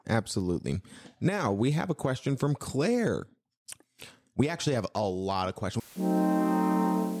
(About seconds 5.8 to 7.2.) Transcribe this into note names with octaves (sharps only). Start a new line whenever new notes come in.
F#3 A3 C4 D#4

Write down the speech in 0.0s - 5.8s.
Absolutely. Now we have a question from Claire. We actually have a lot of questions.